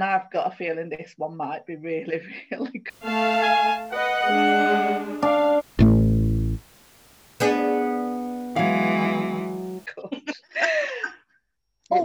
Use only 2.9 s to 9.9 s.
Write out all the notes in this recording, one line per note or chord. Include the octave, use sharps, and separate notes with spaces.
A3 F5 A5
G#5
B4 D#5 F#5
G#3 D4
D4 F5
A1 A2 A3
B3 D4 G#4
E3 F#3 G#3 F5